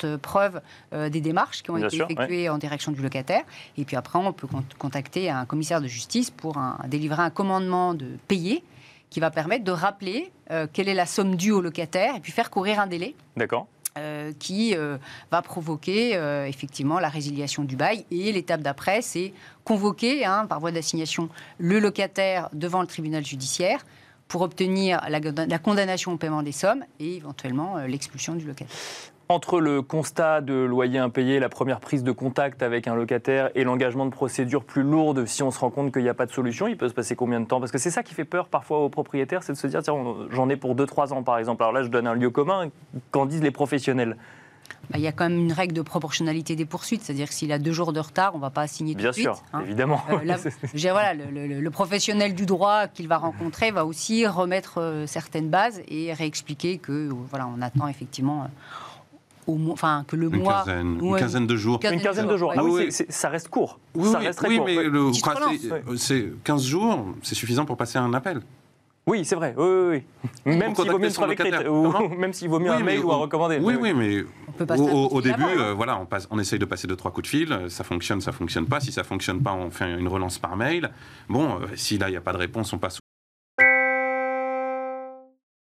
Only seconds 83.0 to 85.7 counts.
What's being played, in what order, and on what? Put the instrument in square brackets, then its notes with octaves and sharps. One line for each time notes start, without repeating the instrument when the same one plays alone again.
[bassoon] C4 [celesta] G6 B6 C#7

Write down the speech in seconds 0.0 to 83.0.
euh, preuves des démarches qui ont été effectuées en direction du locataire. Et puis après, on peut contacter un commissaire de justice pour délivrer un commandement de payer qui va permettre de rappeler quelle est la somme due au locataire et puis faire courir un délai. D'accord. Euh, qui euh, va provoquer euh, effectivement la résiliation du bail. Et l'étape d'après, c'est convoquer hein, par voie d'assignation le locataire devant le tribunal judiciaire pour obtenir la, la condamnation au paiement des sommes et éventuellement l'expulsion du locataire entre le constat de loyer impayé, la première prise de contact avec un locataire et l'engagement de procédure plus lourde si on se rend compte qu'il n'y a pas de solution, il peut se passer combien de temps? Parce que c'est ça qui fait peur parfois aux propriétaires, c'est de se dire, tiens, j'en ai pour 2-3 ans par exemple. Alors là, je donne un lieu commun, qu'en disent les professionnels bah, il y a quand même une règle de proportionnalité des poursuites, c'est-à-dire que s'il a deux jours de retard, on ne va pas assigner tout de suite. Bien sûr, hein. évidemment. Euh, voilà, le, professionnel du droit qu'il va rencontrer va aussi remettre euh, certaines bases et réexpliquer que voilà, on attend effectivement enfin que le une mois, quinzaine, une quinzaine de jours. Une quinzaine de jours. Ah oui, ça reste court. Oui, ça reste très oui court. mais le, c'est 15 jours, c'est suffisant pour passer un appel. Oui, c'est vrai. Oui, oui, Même s'il vaut mieux une preuve écrite, ou même s'il vaut mieux un mail ou un recommandé. Oui, oui, mais au, début, euh, voilà, on, passe, on essaye de passer deux trois coups de fil. Ça fonctionne, ça fonctionne pas. Si ça fonctionne pas, on fait une relance par mail. Bon, euh, si là il n'y a pas de réponse, on passe